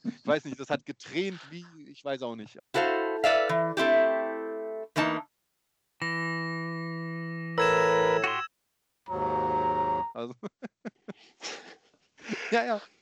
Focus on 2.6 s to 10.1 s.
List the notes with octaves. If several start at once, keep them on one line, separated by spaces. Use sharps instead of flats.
E4 F#4 A4 C5 F5
A4 B4 D5 E5 F5
E3
A3 C4 E4 G4
E2 E3 A#3 D#4 A5
E3 A#6
A2 A#4 B4 E6 G#6 E7
F#4 G4 C6
D#2 G#2 F#3 A#5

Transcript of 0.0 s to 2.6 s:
Ich weiß nicht, das hat getränt wie, ich weiß auch nicht.